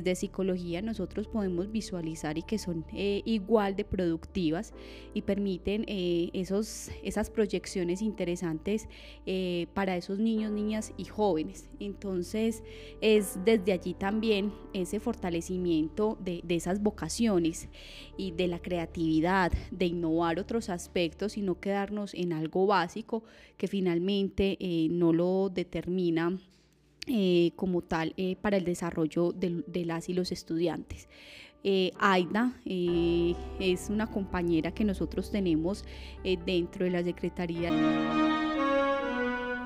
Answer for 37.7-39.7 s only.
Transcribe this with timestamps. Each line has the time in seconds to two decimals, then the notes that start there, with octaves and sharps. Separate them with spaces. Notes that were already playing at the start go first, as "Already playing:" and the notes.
Already playing: D#3 A#3 C#4 D#4 D#5
38.08 D#4 D#5
38.56 C#4 C#5
39.04 B3 B4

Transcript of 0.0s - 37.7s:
desde psicología nosotros podemos visualizar y que son eh, igual de productivas y permiten eh, esos, esas proyecciones interesantes para esos niños, niñas y jóvenes. Entonces es desde allí también ese fortalecimiento de, de esas vocaciones y de la creatividad, innovar otros aspectos y no quedarnos en algo básico que finalmente eh, no lo determina eh, como tal eh, para el desarrollo de, las y los estudiantes. Aida es una compañera que nosotros tenemos dentro de la Secretaría